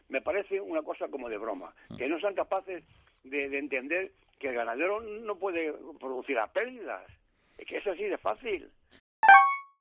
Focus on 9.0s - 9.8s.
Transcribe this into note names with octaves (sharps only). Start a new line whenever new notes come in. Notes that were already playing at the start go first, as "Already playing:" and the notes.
A5
G5
C#6